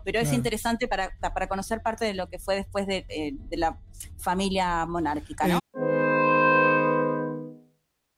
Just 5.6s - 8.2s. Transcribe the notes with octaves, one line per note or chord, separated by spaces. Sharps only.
D#3 G#3 B3 C5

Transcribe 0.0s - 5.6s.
Pero es interesante para, para conocer parte de lo que fue después de, eh, de la familia monárquica, ¿no?